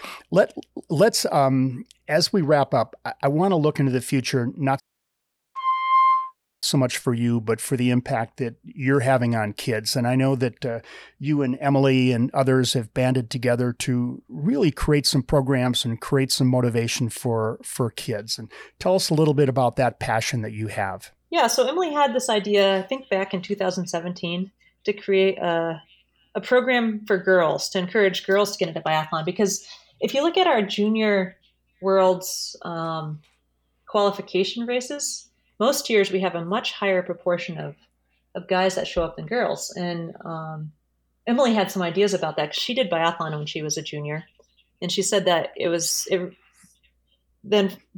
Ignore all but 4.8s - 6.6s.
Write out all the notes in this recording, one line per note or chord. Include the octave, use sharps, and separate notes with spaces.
C6